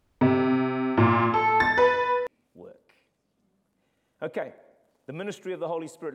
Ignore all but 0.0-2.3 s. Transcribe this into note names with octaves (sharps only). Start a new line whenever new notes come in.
C3
A#2
A4
A6
B4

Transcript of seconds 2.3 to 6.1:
work. Okay, the ministry of the Holy Spirit.